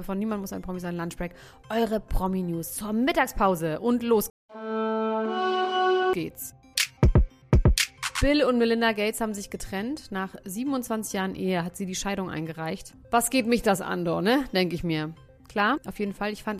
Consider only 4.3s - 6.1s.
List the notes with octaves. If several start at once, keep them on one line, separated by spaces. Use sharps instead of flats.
A3
F#4
F#4